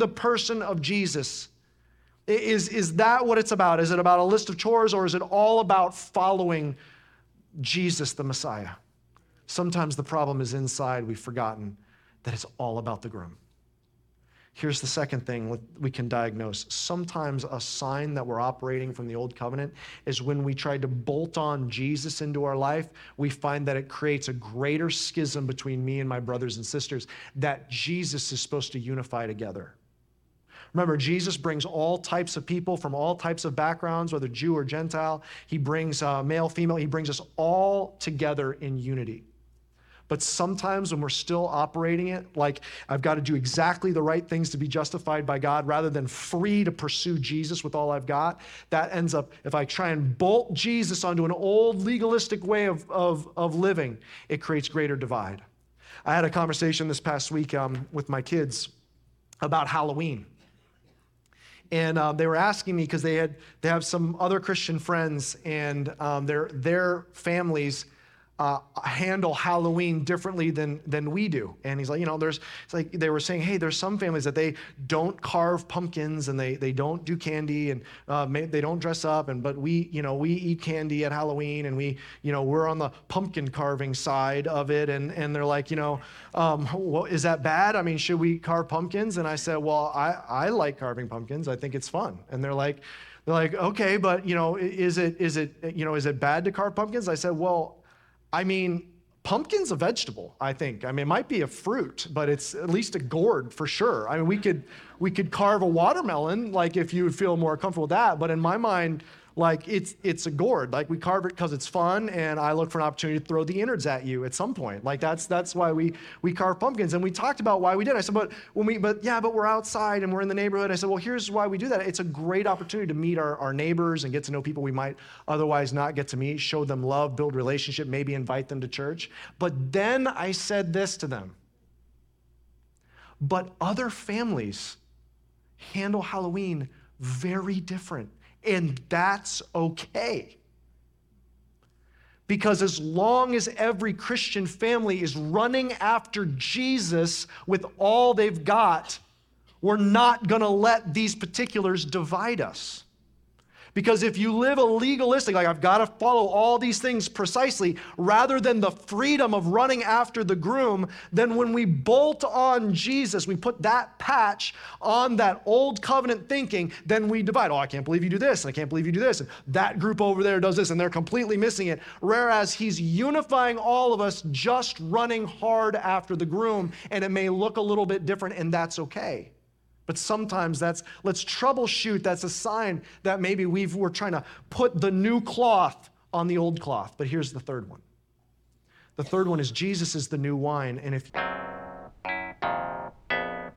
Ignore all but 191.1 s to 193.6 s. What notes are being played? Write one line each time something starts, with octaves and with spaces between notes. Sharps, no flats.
C#2 F#2 F#3 C4
F#2 E4
C2 F2 A#2 D#3
A#1 F2 B3 E5